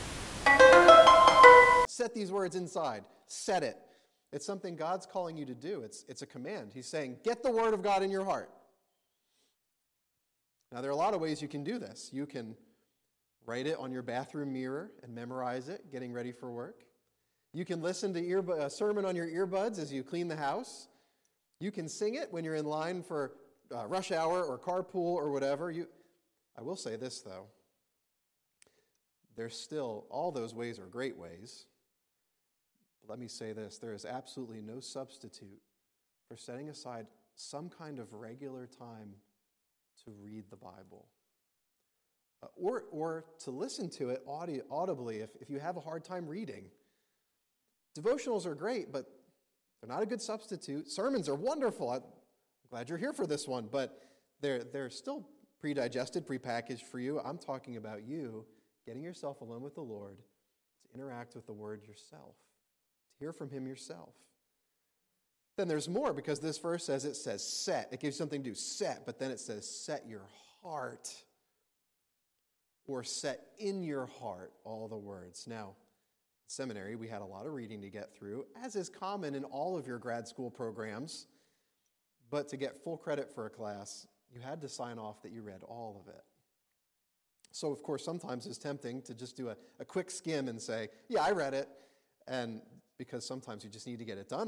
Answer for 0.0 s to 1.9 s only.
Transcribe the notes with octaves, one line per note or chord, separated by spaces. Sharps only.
C#4
C5
F4
E5
C6
C6
B4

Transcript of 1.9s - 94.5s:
Set these words inside. Set it. It's something God's calling you to do. It's, it's a command. He's saying, get the word of God in your heart. Now, there are a lot of ways you can do this. You can write it on your bathroom mirror and memorize it, getting ready for work. You can listen to a sermon on your earbuds as you clean the house. You can sing it when you're in line for uh, rush hour or carpool or whatever. You, I will say this, though. There's still, all those ways are great ways. Let me say this there is absolutely no substitute for setting aside some kind of regular time to read the Bible. Uh, or, or to listen to it audi- audibly if, if you have a hard time reading. Devotionals are great, but they're not a good substitute. Sermons are wonderful. I'm glad you're here for this one, but they're, they're still pre-digested, pre-packaged for you. I'm talking about you getting yourself alone with the Lord to interact with the Word yourself, hear from Him yourself. Then there's more because this verse says it says set. It gives you something to do, set, but then it says set your heart or set in your heart all the words. Now, seminary, we had a lot of reading to get through, as is common in all of your grad school programs. But to get full credit for a class, you had to sign off that you read all of it. So, of course, sometimes it's tempting to just do a, a quick skim and say, Yeah, I read it. And because sometimes you just need to get it done.